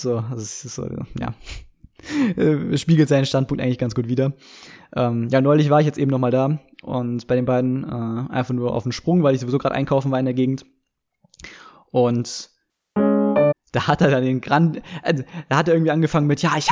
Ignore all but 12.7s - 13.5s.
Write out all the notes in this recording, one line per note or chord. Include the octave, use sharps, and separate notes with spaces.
G#3 C#4
D3 D5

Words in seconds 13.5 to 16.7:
da hat er dann den Grand, also, da hat er irgendwie angefangen mit, ja, ich